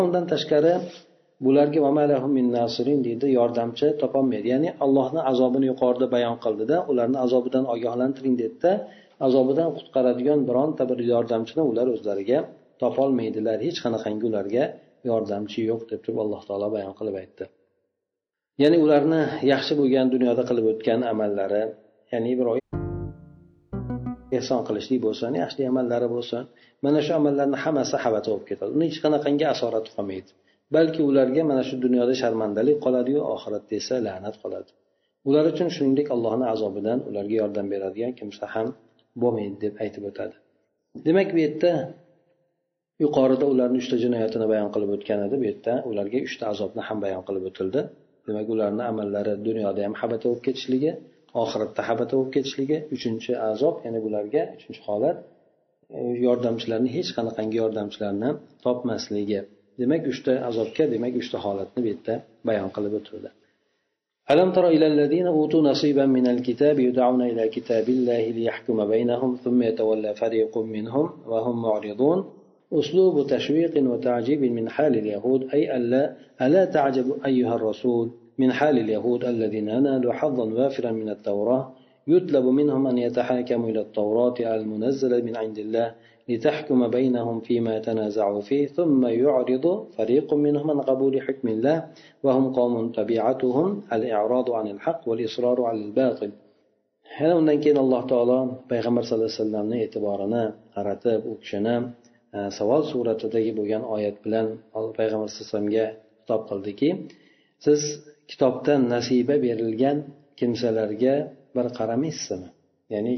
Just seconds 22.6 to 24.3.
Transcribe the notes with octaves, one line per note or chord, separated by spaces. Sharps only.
G1 F2 D3 F3
B1 B2 G3
B3
B3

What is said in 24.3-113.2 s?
ehson qilishlik bo'lsin yaxshi amallari bo'lsin. Mana shu amallarni hammasi habata bo'lib ketadi. Uni hech qanaqangi asorati qolmaydi. Balki ularga mana shu dunyoda sharmandalik qoladiyu oxiratda esa la'nat qoladi. Ular uchun shuningdek allohni azobidan ularga yordam beradigan kimsa ham bo'lmaydi deb aytib o'tadi. Demak bu yerda yuqorida ularni uchta jinoyatini bayon qilib o'tgan edi. Bu yerda ularga uchta azobni ham bayon qilib o'tildi. Demak ularni amallari dunyoda ham habata bo'lib ketishligi oxiratda habata bo'lib ketishligi uchinchi azob ya'ni bularga uchinchi holat e, yordamchilarni hech qanaqangi yordamchilarni topmasligi demak uchta azobga demak uchta holatni bu yerda bayon qilib o'tildi ألم تر إلى الذين أوتوا نصيبا من الكتاب يدعون إلى كتاب الله ليحكم بينهم ثم يتولى فريق منهم وهم معرضون أسلوب تشويق وتعجيب من حال اليهود أي ألا ألا تعجب أيها الرسول من حال اليهود الذين نالوا حظا وافرا من التوراة يطلب منهم أن يتحاكموا إلى التوراة المنزلة من عند الله لتحكم بينهم فيما تنازعوا فيه ثم يعرض فريق منهم عن قبول حكم الله وهم قوم طبيعتهم الإعراض عن الحق والإصرار على الباطل. yana undan keyin alloh taolo payg'ambar sallallohu alayhi vasallamni e'tiborini qaratib u kishini savol suratidagi bo'lgan oyat bilan payg'ambar sallallohu alayhi vasallamga xitob qildiki siz kitobdan nasiba berilgan kimsalarga bir qaramaysizmi? Ya'ni